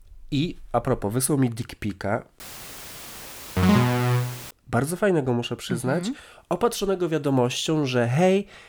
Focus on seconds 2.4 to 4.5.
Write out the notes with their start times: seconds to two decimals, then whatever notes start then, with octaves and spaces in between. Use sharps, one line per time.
3.56 F#2
3.63 F#3
3.69 G#3
3.75 B2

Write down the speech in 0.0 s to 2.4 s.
i a propos, wysłał mi dick pica,